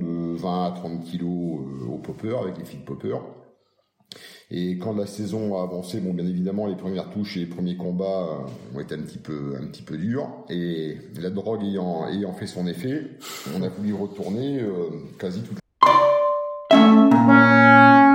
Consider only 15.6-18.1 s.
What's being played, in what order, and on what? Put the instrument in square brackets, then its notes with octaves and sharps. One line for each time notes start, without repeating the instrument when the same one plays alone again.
[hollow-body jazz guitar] D5 C6
A3 C#4 E5
A#2
[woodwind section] C#4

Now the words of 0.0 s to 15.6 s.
de 20 à 30 kilos euh, au popper, avec les filles popper. Et quand la saison a avancé, bon, bien évidemment, les premières touches et les premiers combats euh, ont été un petit peu, un petit peu durs. Et la drogue ayant, ayant fait son effet, on a voulu retourner euh, quasi toutes